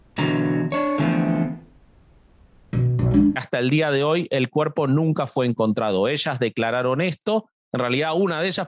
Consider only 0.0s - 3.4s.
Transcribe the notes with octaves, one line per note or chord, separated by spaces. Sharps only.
E2 B2 D3 F#3 A#5
D4 C#5
D3 E3 F3 A3 B3 C4
B2
B1
G#3 D4